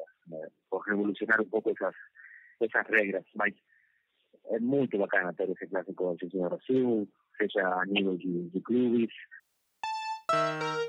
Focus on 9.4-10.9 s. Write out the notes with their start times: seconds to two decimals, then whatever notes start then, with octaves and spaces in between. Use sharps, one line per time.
9.83 A5
10.29 D#3 E5 E6
10.61 A#4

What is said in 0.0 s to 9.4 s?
né, por revolucionar um pouco essas, essas regras. Mas é muito bacana ter esse clássico no Brasil, seja a nível de, de clubes,